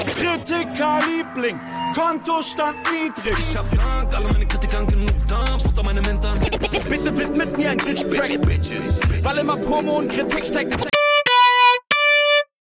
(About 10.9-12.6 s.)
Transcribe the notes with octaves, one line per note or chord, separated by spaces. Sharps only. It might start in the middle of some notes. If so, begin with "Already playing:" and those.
D5
B4
D5